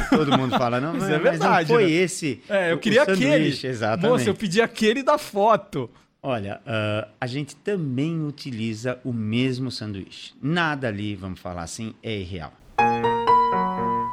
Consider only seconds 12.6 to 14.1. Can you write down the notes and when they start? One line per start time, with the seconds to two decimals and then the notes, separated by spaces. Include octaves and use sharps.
12.78 A#2 G#5
13.03 A#3 A#5
13.27 A#3 B5
13.52 F#3
13.77 A#2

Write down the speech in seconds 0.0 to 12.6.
todo mundo fala, não, mas, é verdade, mas não foi né? esse. É, eu queria aquele. Exatamente. Moça, eu pedi aquele da foto. Olha, uh, a gente também utiliza o mesmo sanduíche. Nada ali, vamos falar assim, é irreal.